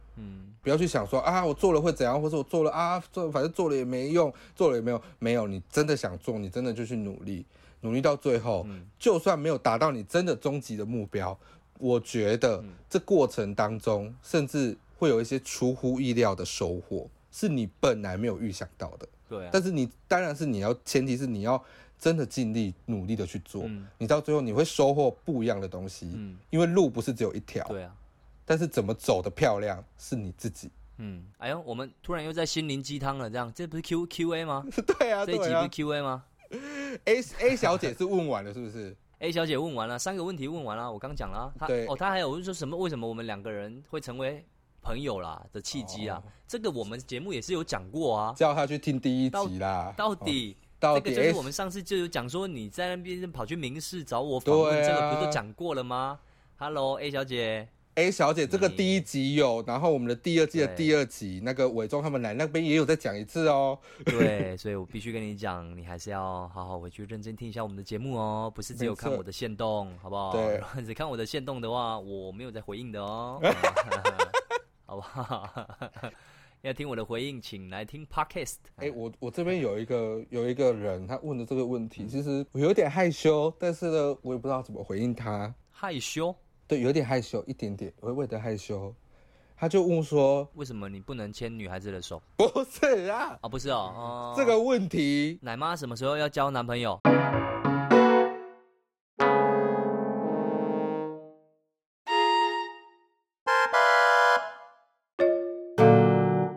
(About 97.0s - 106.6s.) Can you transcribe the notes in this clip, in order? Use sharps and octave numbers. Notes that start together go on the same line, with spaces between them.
C#3 E3 B3 D#4 D7
A1
C#3
A#3 F#4 A4 B4
C#3 G#3 A3 B3 C4 G#4
D#3
F4 G#4 A#5
A#4 C5 G#5 A5 C6
B4 D5 E5 F5 G#5 C6
F4 C#5 D#5
A#2 D3 F#3 A4 D#5 F5